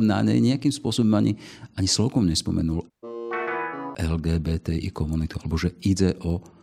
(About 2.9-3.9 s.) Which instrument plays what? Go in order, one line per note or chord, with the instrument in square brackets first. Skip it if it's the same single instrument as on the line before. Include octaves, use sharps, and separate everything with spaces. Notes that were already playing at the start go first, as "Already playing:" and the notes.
[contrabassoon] A#2
[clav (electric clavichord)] A3 F#4
E3 B3
[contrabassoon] C#3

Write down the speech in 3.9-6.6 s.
LGBTI komunitu, alebo že ide o